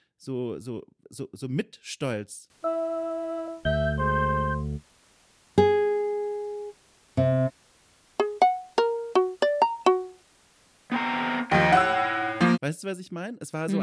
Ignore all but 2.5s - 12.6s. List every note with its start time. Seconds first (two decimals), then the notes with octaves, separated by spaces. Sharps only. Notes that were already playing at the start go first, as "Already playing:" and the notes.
2.64 E4 E5
3.65 D2 E5 G6
3.99 G#3 C5
5.58 G#4
7.17 C3
8.20 G#4
8.42 F#5
8.78 A#4
9.15 F#4
9.42 D5
9.62 A#5
9.86 F#4
10.92 B3 C4 A#5
11.52 D#2 F3 D#5 G5
11.72 E4 C#5 F#5 E6
12.41 F3 A#3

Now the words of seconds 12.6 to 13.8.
Weißt du, was ich meine? Es war so mhm.